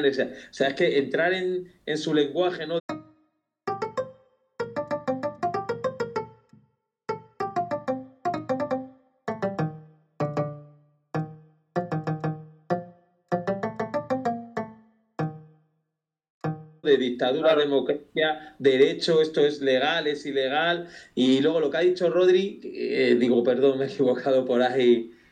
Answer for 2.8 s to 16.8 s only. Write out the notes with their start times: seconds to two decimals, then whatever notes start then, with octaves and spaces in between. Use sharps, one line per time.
2.90 D#4
3.68 G4
3.82 A4
3.98 C5
4.60 A#4
4.77 D4
4.91 D4
5.08 C4
5.23 D4
5.43 F4
5.54 G4
5.69 A#4
5.84 C5
6.00 A#4
6.16 A4
7.09 A4
7.40 G4
7.56 F4
7.71 D4
7.88 C4
8.25 F4
8.34 D#4
8.50 C4
8.60 D4
8.71 C4
9.28 A3
9.43 G3
9.59 D#3
10.20 D3
10.37 D3
11.15 D#3
11.76 F3
11.92 D#3
12.07 D#3
12.24 D#3
12.70 F3
13.32 F3
13.48 G3
13.63 A3
13.80 A3
13.94 D4
14.10 C4
14.26 A#3
14.57 A3
15.19 D#3
16.44 D#3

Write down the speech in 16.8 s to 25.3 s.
De dictadura, democracia, derecho, esto es legal, es ilegal. Y luego lo que ha dicho Rodri, eh, digo, perdón, me he equivocado por ahí